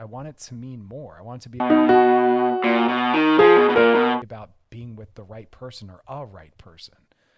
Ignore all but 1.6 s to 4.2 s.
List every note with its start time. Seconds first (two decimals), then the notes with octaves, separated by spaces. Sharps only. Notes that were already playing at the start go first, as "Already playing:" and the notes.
Already playing: B2
1.70 D#4
1.89 F#4
2.64 A#2
2.89 B2
3.14 D#3
3.38 F3 G#4
3.57 B2
3.70 B2
3.76 A#2 A#4
3.95 B2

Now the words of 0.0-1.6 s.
want it to mean more i want it to be